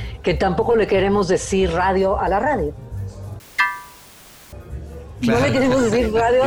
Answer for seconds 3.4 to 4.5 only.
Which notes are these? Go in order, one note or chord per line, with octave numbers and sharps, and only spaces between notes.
B5 D6 G6 A6 B6 C7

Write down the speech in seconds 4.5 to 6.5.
No le queremos decir radio.